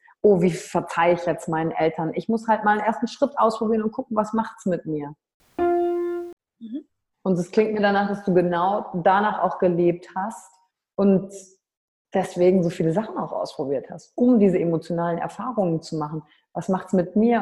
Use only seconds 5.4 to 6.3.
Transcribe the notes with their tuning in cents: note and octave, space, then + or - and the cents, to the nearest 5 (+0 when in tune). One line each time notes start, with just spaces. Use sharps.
F4 -5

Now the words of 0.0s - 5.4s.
oh, wie verzeihe ich jetzt meinen Eltern? Ich muss halt mal einen ersten Schritt ausprobieren und gucken, was macht es mit mir.